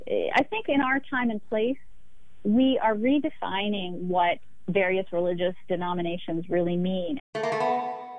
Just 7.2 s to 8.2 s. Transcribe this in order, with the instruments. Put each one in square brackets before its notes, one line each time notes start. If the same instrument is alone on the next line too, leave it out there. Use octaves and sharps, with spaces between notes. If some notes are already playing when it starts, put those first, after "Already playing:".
[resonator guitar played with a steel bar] A3
A#3
A3
B3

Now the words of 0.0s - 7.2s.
I think in our time and place, we are redefining what various religious denominations really mean.